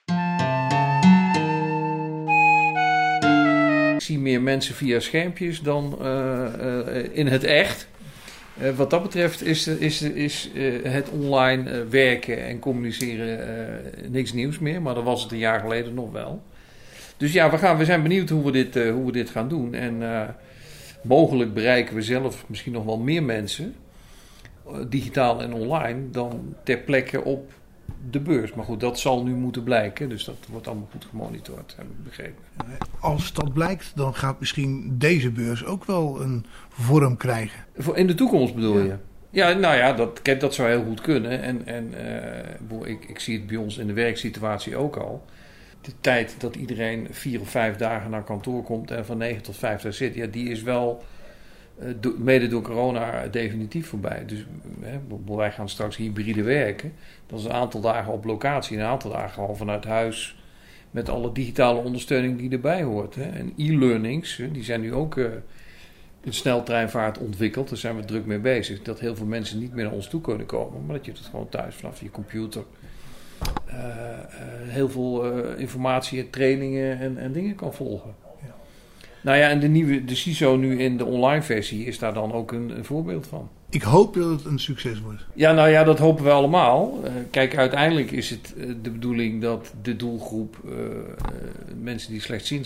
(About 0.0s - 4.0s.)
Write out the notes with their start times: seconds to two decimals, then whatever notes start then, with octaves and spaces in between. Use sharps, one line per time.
0.08 F3
0.16 A5
0.39 C3
0.70 C#3
1.03 F#3
1.34 D#3
2.27 G#5
2.75 F#5
3.22 D3 F5
3.45 E5
3.69 D#5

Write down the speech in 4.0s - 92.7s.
zie meer mensen via schermpjes dan in het echt. Uh, wat dat betreft is, is, is uh, het online uh, werken en communiceren niks nieuws meer. Maar dat was het een jaar geleden nog wel. Dus ja, we, gaan, we zijn benieuwd hoe we dit, hoe we dit gaan doen. En mogelijk bereiken we zelf misschien nog wel meer mensen, digitaal en online, dan ter plekke op de beurs. Maar goed, dat zal nu moeten blijken. Dus dat wordt allemaal goed gemonitord, heb ik begrepen. Als dat blijkt, dan gaat misschien deze beurs ook wel een vorm krijgen. In de toekomst bedoel ja. je? Ja, nou ja, dat, dat zou heel goed kunnen. En, en uh, ik, ik zie het bij ons in de werksituatie ook al. De tijd dat iedereen vier of vijf dagen naar kantoor komt en van negen tot vijf daar zit, ja, die is wel uh, mede door corona definitief voorbij. Dus hè, wij gaan straks hybride werken. Dat is een aantal dagen op locatie, een aantal dagen gewoon vanuit huis. Met alle digitale ondersteuning die erbij hoort. Hè. En e-learnings, die zijn nu ook uh, in sneltreinvaart ontwikkeld. Daar zijn we druk mee bezig. Dat heel veel mensen niet meer naar ons toe kunnen komen. Maar dat je het gewoon thuis vanaf je computer. Uh, uh, heel veel informatie en trainingen en, en dingen kan volgen. Nou ja, en de nieuwe de CISO nu in de online versie is daar dan ook een, een, voorbeeld van. Ik hoop dat het een succes wordt. Ja, nou ja, dat hopen we allemaal. Uh, kijk, uiteindelijk is het uh, de bedoeling dat de doelgroep uh, mensen die slechtziend